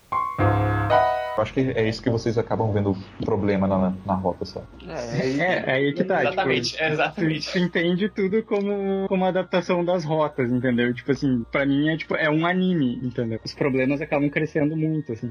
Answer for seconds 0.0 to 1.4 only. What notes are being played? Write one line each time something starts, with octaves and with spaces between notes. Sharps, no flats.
C6 C#6
C#2 G#2 F3
B4 D#5 E5 F#5 A#5 B5